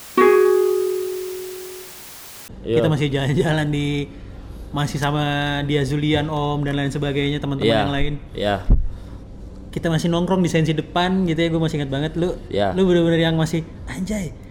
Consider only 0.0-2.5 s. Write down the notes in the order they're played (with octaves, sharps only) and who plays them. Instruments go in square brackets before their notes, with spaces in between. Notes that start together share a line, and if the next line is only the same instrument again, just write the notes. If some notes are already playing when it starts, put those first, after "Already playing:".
[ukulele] F#4 G#4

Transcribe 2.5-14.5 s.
Iya. Kita masih jalan-jalan di masih sama dia Zulian Om dan lain sebagainya teman-teman Ya, yang lain. ya. Kita masih nongkrong di sensi depan gitu ya. Gue masih ingat banget lu. Ya. Lu bener-bener yang masih anjay.